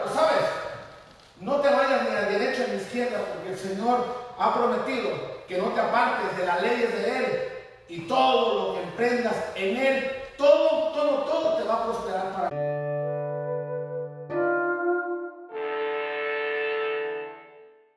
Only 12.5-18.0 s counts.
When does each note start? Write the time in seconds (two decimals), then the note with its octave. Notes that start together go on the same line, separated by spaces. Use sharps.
12.51 D3
13.02 B4
14.30 D4 D#4 F4 B4
15.52 E2 D3 A4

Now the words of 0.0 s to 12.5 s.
pero sabes, no te vayas ni a la derecha ni a la izquierda, porque el Señor ha prometido que no te apartes de las leyes de Él y todo lo que emprendas en Él todo, todo, todo te va a prosperar para